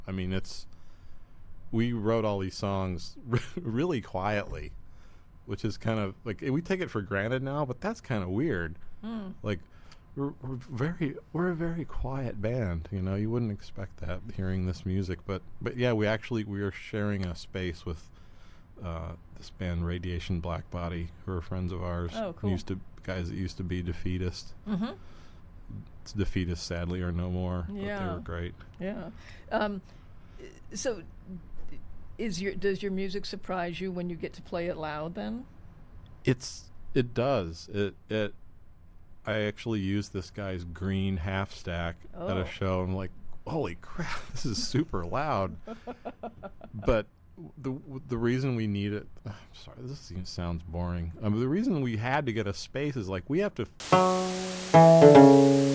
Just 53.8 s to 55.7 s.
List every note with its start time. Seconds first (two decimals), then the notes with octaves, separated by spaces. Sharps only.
53.92 F#3
54.74 E3
55.02 D3
55.15 C#3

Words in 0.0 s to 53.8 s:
I mean, it's we wrote all these songs really quietly, which is kind of like we take it for granted now, but that's kind of weird. Hmm. Like we're, we're very we're a very quiet band, you know. You wouldn't expect that hearing this music, but but yeah, we actually we are sharing a space with uh, this band Radiation Black Body, who are friends of ours. Oh, cool. Used to guys that used to be Defeatist. Mm-hmm. Defeatist sadly are no more, but they were great. Yeah. Um, so, is your does your music surprise you when you get to play it loud? Then. It's it does it it. I actually used this guy's green half stack at Oh. a show. I'm like, holy crap, this is super loud. but the the reason we need it, I'm sorry, this seems- sounds boring. Um, the reason we had to get a space is like we have to.